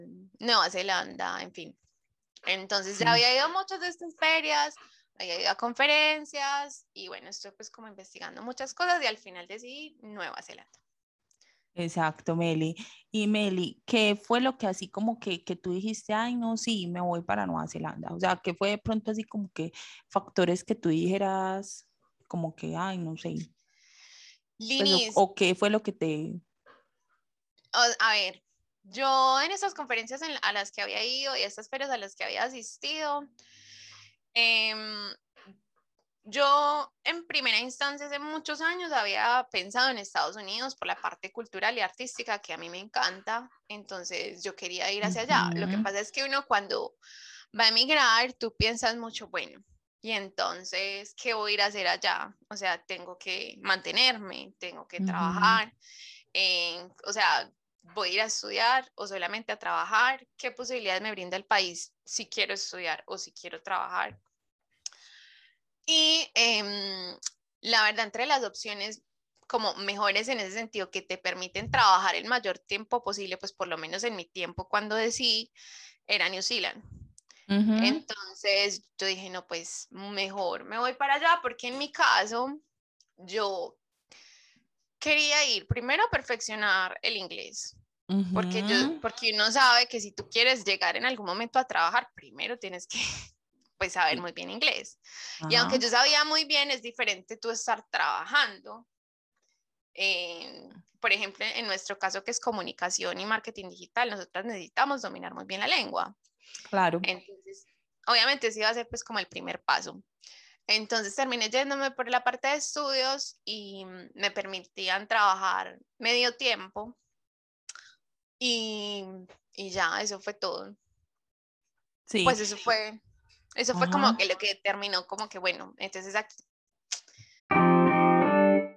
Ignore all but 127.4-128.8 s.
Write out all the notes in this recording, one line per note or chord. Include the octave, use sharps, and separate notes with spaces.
F3 C4 D#4 G4
F3 C4 D#4 G4
G3 D4 A4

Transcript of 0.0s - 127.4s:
Nueva Zelanda, en fin. Entonces ya había ido a muchas de estas ferias, había ido a conferencias y bueno, estoy pues como investigando muchas cosas y al final decidí Nueva Zelanda. Exacto, Meli. Y Meli, ¿qué fue lo que así como que, que tú dijiste, ay, no, sí, me voy para Nueva Zelanda? O sea, ¿qué fue de pronto así como que factores que tú dijeras como que, ay, no sé? Pues, o, qué fue lo que te... a ver, yo en estas conferencias a las que había ido y estas ferias a las que había asistido, em, yo en primera instancia hace muchos años había pensado en Estados Unidos por la parte cultural y artística que a mí me encanta, entonces yo quería ir hacia allá. Lo que pasa es que uno cuando va a emigrar, tú piensas mucho, bueno, y entonces, ¿qué voy a ir a hacer allá? O sea, tengo que mantenerme, tengo que trabajar, o sea, voy a ir a estudiar o solamente a trabajar, qué posibilidades me brinda el país si quiero estudiar o si quiero trabajar. Y em, la verdad, entre las opciones como mejores en ese sentido, que te permiten trabajar el mayor tiempo posible, pues por lo menos en mi tiempo cuando decidí, era New Zealand. Entonces yo dije, no, pues mejor me voy para allá porque en mi caso yo quería ir primero a perfeccionar el inglés. Porque, yo, porque uno sabe que si tú quieres llegar en algún momento a trabajar, primero tienes que pues saber muy bien inglés. Y aunque yo sabía muy bien, es diferente tú estar trabajando. por ejemplo, en nuestro caso que es comunicación y marketing digital, nosotros necesitamos dominar muy bien la lengua. Claro. Entonces, obviamente sí iba a ser pues como el primer paso. Entonces terminé yéndome por la parte de estudios y me permitían trabajar medio tiempo y, y ya, eso fue todo. Sí. Pues eso fue, eso fue como que lo que terminó como que bueno, entonces aquí